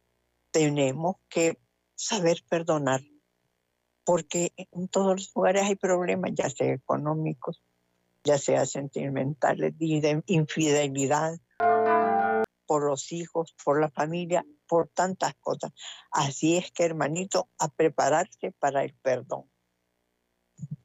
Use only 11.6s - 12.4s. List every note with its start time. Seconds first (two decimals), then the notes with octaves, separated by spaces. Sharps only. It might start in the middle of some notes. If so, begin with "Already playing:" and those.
Already playing: A2 F4
11.69 D4
11.86 D4 E4
12.02 G3
12.19 A2